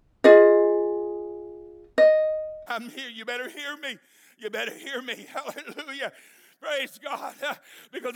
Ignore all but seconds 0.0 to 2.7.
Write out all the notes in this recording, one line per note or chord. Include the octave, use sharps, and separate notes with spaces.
F4 G#4 D#5
D#5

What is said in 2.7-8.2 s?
I'm here. You better hear me. You better hear me. Hallelujah. Praise God. Because